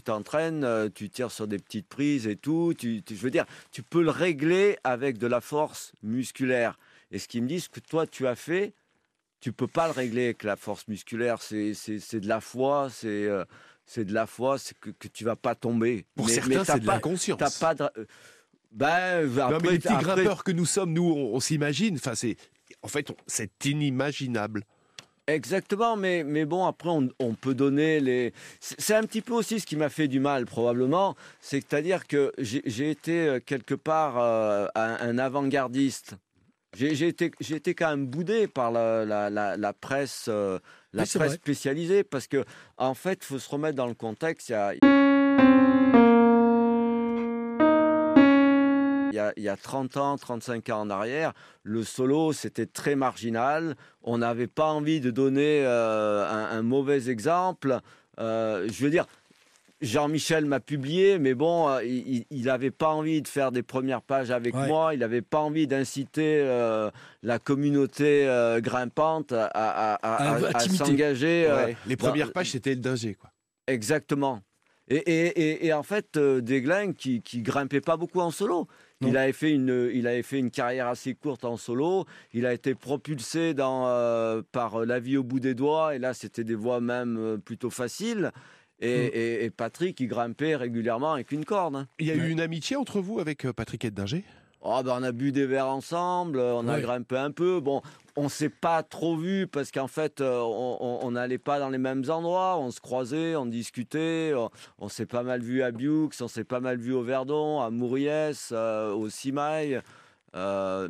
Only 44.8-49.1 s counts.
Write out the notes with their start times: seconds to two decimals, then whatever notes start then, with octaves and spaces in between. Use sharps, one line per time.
44.82 C#4
45.38 C4
45.94 A#3
47.60 D#4
48.16 C#4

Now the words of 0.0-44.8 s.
t'entraînes, euh, tu tires sur des petites prises et tout, tu, tu- je veux dire, tu peux le régler avec de la force musculaire. Et ce qu'ils me disent, que toi, tu as fait, tu peux pas le régler avec la force musculaire, c'est, c'est, c'est de la foi, c'est, euh, c'est de la foi, c'est que, que tu vas pas tomber. Pour Mais- certains, c'est de pas- l'inconscience. T'as pas de... Ben, Non, après, mais les petits après- grimpeurs que nous sommes, nous, on, on s'imagine. Enfin, c'est en fait, on- c'est inimaginable. Exactement, mais, mais bon, après, on, on peut donner les... C'est un petit peu aussi ce qui m'a fait du mal, probablement. C'est-à-dire que j'ai j'ai été euh, quelque part euh, un, un avant-gardiste. J'ai été, été quand même boudé par la, la, la, la presse, euh, la Oui, presse spécialisée, parce que en fait, faut se remettre dans le contexte. Il y a, il